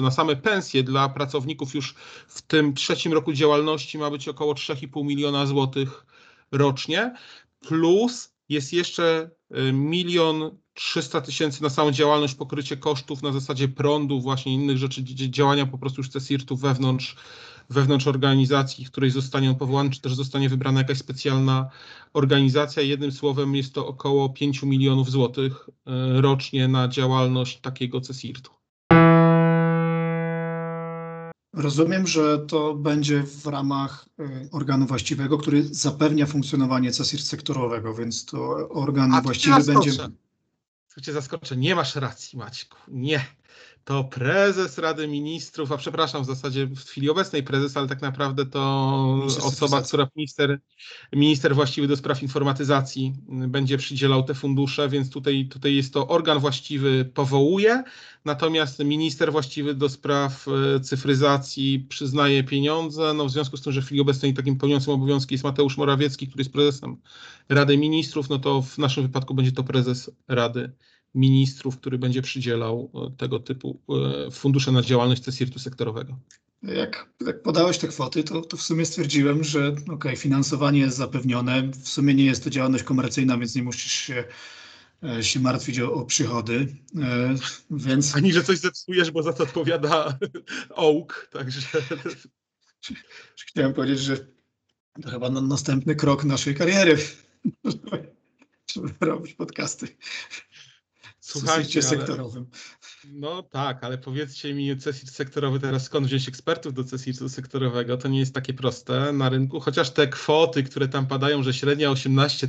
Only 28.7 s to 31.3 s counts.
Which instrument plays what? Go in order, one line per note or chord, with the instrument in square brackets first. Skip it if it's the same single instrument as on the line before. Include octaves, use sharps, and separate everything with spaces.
[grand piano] E3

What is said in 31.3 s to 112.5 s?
Rozumiem, że to będzie w ramach e, organu właściwego, który zapewnia funkcjonowanie CESIRT sektorowego, więc to organ właściwy będzie... Cię zaskoczę, nie masz racji, Maćku. Nie to prezes Rady Ministrów, a przepraszam, w zasadzie w chwili obecnej prezes, ale tak naprawdę to osoba, która minister, minister właściwy do spraw informatyzacji będzie przydzielał te fundusze, więc tutaj, tutaj jest to organ właściwy powołuje, natomiast minister właściwy do spraw e, cyfryzacji przyznaje pieniądze. No w związku z tym, że w chwili obecnej takim pełniącym obowiązki jest Mateusz Morawiecki, który jest prezesem Rady Ministrów, no to w naszym wypadku będzie to prezes Rady ministrów, który będzie przydzielał e, tego typu e, fundusze na działalność CESIRT-u sektorowego. Jak, jak podałeś te kwoty, to, to w sumie stwierdziłem, że okay, finansowanie jest zapewnione. W sumie nie jest to działalność komercyjna, więc nie musisz się, e, się martwić o, o przychody. Więc... Ani, że coś zepsujesz, bo za to odpowiada OUK, także... Chciałem powiedzieć, że to chyba na następny krok naszej kariery, żeby robić podcasty. Słuchajcie, ale, sektorowym. No tak, ale powiedzcie mi, CESIT sektorowy teraz skąd wziąć ekspertów do CESIT sektorowego? To nie jest takie proste na rynku, chociaż te kwoty, które tam padają, że średnia 18